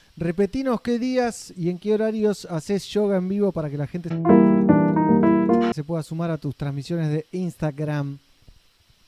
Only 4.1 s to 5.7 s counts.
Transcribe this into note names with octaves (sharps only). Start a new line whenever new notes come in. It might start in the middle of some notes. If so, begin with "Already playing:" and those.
Already playing: E3
F4
G3 A#3 E4
E3 D4
D#4
G3 A#3
E4
A#3 F4